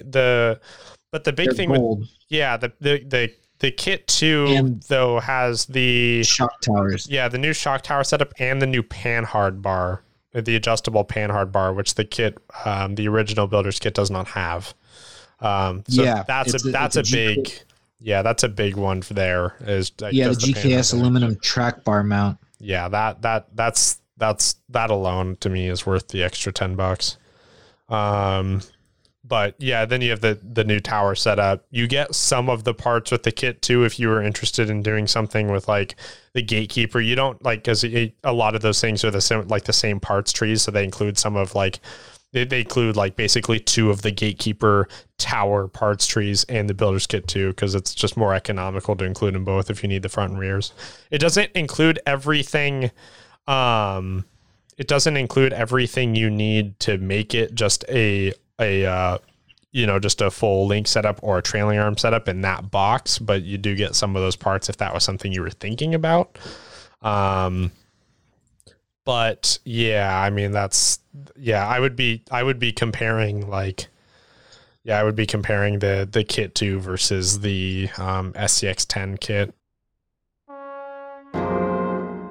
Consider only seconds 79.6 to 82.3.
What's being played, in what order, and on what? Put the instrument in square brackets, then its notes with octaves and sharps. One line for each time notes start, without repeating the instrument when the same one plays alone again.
[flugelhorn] C#4
[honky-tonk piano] B1 F#2 [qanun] F3 G#3 A#3 [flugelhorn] C5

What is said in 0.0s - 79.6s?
The but the big They're thing with yeah the the the, the kit two And- though has the shock towers. yeah the new shock tower setup and the new panhard bar, the adjustable panhard bar, which the kit um, the original builder's kit does not have. Um, so Yeah, that's a, a- that's a, a big yeah that's a big one for there is like, Yeah, the GKS aluminum track bar mount. yeah that that that's that's that alone to me is worth the extra 10 bucks um but yeah then you have the the new tower setup you get some of the parts with the kit too if you were interested in doing something with like the gatekeeper. You don't like because a lot of those things are the same like the same parts trees so they include some of like they, they include like basically two of the gatekeeper tower parts trees and the builder's kit too because it's just more economical to include them both if you need the front and rears. It doesn't include everything um it doesn't include everything you need to make it just a a uh you know just a full link setup or a trailing arm setup in that box but you do get some of those parts if that was something you were thinking about. Um but yeah i mean that's yeah i would be i would be comparing like yeah i would be comparing the the kit 2 versus the um scx 10 kit.